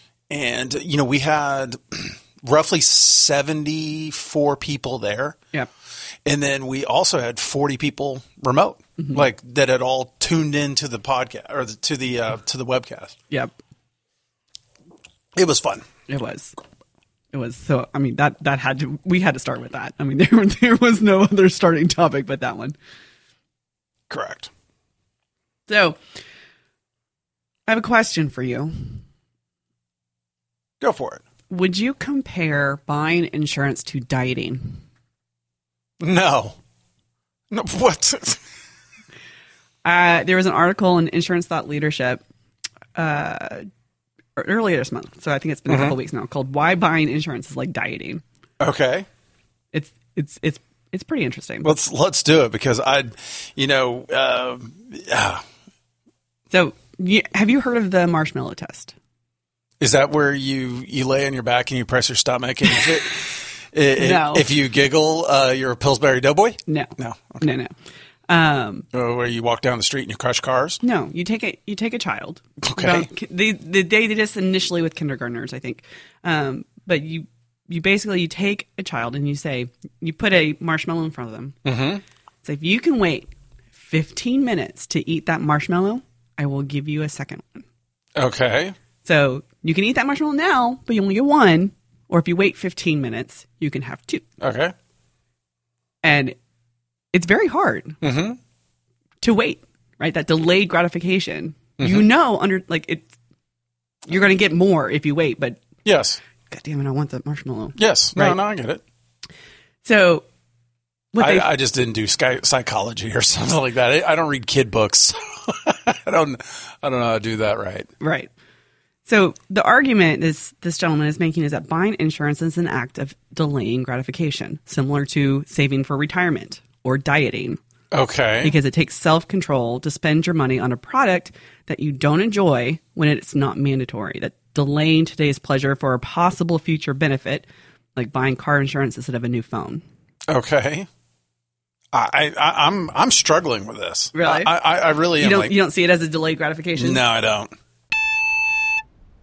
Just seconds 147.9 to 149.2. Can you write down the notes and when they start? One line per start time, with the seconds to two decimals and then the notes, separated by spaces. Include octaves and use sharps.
147.93 A5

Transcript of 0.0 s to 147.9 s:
and you know we had roughly 74 people there. Yeah. And then we also had 40 people remote, mm-hmm. like that had all tuned into the podcast or the, to the uh, to the webcast. Yep. It was fun. It was. It was so. I mean that that had to. We had to start with that. I mean there there was no other starting topic but that one. Correct. So, I have a question for you. Go for it. Would you compare buying insurance to dieting? No. No, what? uh, there was an article in Insurance Thought Leadership uh, earlier this month, so I think it's been mm-hmm. a couple weeks now, called "Why Buying Insurance Is Like Dieting." Okay. It's it's it's it's pretty interesting. Let's let's do it because I, you know, uh, yeah. So, you, have you heard of the marshmallow test? Is that where you you lay on your back and you press your stomach and if, it, no. if you giggle, uh, you're a Pillsbury Doughboy? No, no, okay. no, no. Um, oh, where you walk down the street and you crush cars? No, you take a you take a child. Okay. the the day they just initially with kindergartners, I think. Um, but you you basically you take a child and you say you put a marshmallow in front of them. Mm-hmm. So if you can wait 15 minutes to eat that marshmallow, I will give you a second one. Okay. So you can eat that marshmallow now, but you only get one. Or if you wait 15 minutes, you can have two. Okay. And it's very hard mm-hmm. to wait, right? That delayed gratification. Mm-hmm. You know, under like it, you're going to get more if you wait. But yes, God damn it, I want that marshmallow. Yes, right? no, no, I get it. So I, I, just didn't do sky, psychology or something like that. I, I don't read kid books. I don't. I don't know how to do that right. Right. So the argument this this gentleman is making is that buying insurance is an act of delaying gratification, similar to saving for retirement or dieting. Okay. Because it takes self control to spend your money on a product that you don't enjoy when it's not mandatory. That delaying today's pleasure for a possible future benefit, like buying car insurance instead of a new phone. Okay. I, I am I'm, I'm struggling with this. Really? I, I, I really you am. Don't, like, you don't see it as a delayed gratification? No, I don't.